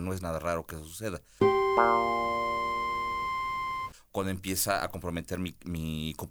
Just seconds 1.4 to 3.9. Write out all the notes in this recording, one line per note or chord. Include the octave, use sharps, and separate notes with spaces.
G4 C6
A#2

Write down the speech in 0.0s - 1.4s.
no es nada raro que eso suceda.